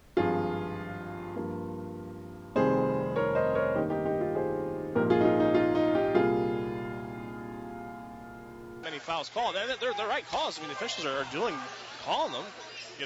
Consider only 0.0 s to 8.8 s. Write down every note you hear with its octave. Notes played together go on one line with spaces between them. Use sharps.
G#1 G2 F3 F4 G#4
G2 F3 A#3
F1 F2 D#3 G3 G#4 C5
A#4 C#5
C5 D#5
A#4 C#5
G2 D#3 A#3 D#4 G4
D#4 G4
D#4 G4
F4
G#4 C5
A#1 G#2 F3 A#3 G4 A#4
F4 G#4
D#4
F4
D#4
F4
D#4
D#4 G4
C2 A#2 G3 A#3 F4 G#4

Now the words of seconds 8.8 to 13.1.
many fouls called. They're the right calls. I mean, the officials are doing, calling them. You